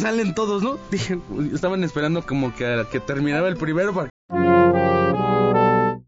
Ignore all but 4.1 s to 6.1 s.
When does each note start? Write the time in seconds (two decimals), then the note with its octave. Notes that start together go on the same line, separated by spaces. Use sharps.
4.32 F#2 C#3 F3 F4
4.73 G4
5.13 B1 B2 G3 G#4
5.53 A4